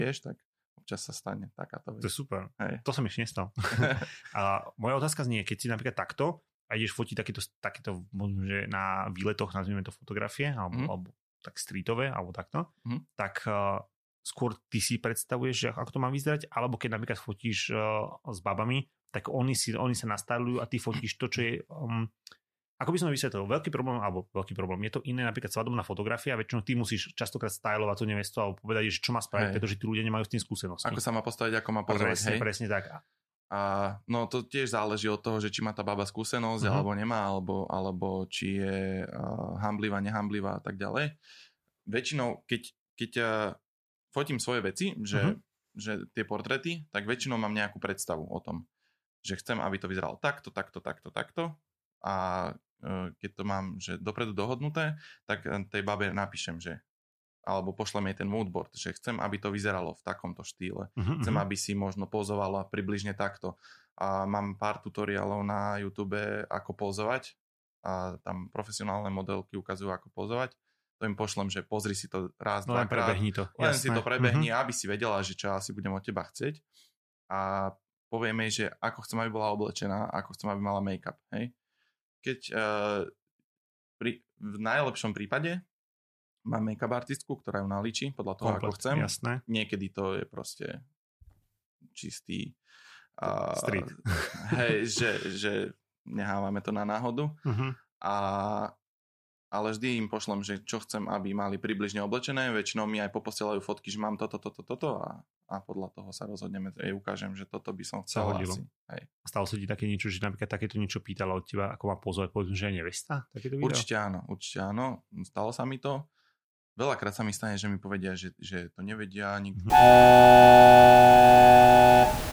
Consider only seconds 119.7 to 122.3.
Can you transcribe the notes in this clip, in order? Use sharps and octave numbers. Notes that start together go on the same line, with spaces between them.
B2 F#5 G#5 A5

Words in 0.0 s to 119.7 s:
tiež, tak občas sa stane takáto vec. To je super. Hej. To sa mi ešte nestal. a moja otázka znie, keď si napríklad takto a ideš fotiť takéto, takéto že na výletoch, nazvime to fotografie, alebo, uh-huh. alebo tak streetové, alebo takto, uh-huh. tak uh, skôr ty si predstavuješ, že ako to má vyzerať, alebo keď napríklad fotíš uh, s babami, tak oni, si, oni sa nastavujú a ty fotíš to, čo je... Um, ako by som to vysvetlil, veľký problém, alebo veľký problém, je to iné napríklad svadobná fotografia, väčšinou ty musíš častokrát stylovať tú nevestu alebo povedať, že čo má spraviť, hej. pretože tí ľudia nemajú s tým skúsenosti. Ako sa má postaviť, ako má pozerať, presne, hej? Presne tak. A no to tiež záleží od toho, že či má tá baba skúsenosť uh-huh. alebo nemá, alebo, alebo či je uh, hamblivá, nehamblivá a tak ďalej. Väčšinou, keď, keď uh, fotím svoje veci, že, uh-huh. že tie portrety, tak väčšinou mám nejakú predstavu o tom že chcem, aby to vyzeralo takto, takto, takto, takto a e, keď to mám že dopredu dohodnuté, tak e, tej babe napíšem, že alebo pošlem jej ten moodboard, že chcem, aby to vyzeralo v takomto štýle. Uh-huh, chcem, aby si možno pozovala približne takto. A mám pár tutoriálov na YouTube, ako pozovať a tam profesionálne modelky ukazujú, ako pozovať. To im pošlem, že pozri si to raz, no, dvakrát. to. Len Jasné. si to prebehni, uh-huh. aby si vedela, že čo asi budem od teba chcieť. A povieme jej, že ako chcem, aby bola oblečená, ako chcem, aby mala make-up. Hej? Keď uh, pri, v najlepšom prípade mám make-up artistku, ktorá ju nalíči podľa toho, Komplet, ako chcem. Jasné. Niekedy to je proste čistý uh, street. Hej, že, že nehávame to na náhodu. Uh-huh. A ale vždy im pošlem, že čo chcem, aby mali približne oblečené. Väčšinou mi aj poposielajú fotky, že mám toto, toto, toto a, a podľa toho sa rozhodneme, jej ukážem, že toto by som chcel asi. Hej. Stalo sa ti také niečo, že napríklad takéto niečo pýtala od teba, ako má pozor, povedzme, že je nevesta? Takéto video? Určite áno, určite áno. Stalo sa mi to. Veľakrát sa mi stane, že mi povedia, že, že to nevedia, nikto mm-hmm.